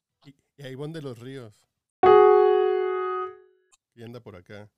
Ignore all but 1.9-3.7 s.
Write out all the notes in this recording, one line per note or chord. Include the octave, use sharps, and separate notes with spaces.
F#4 G#4